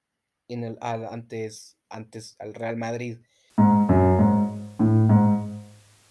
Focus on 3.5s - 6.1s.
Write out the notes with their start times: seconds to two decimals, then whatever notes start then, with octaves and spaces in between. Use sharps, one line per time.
3.58 G#2
3.89 F#2
4.19 G#2
4.79 A2
5.09 G#2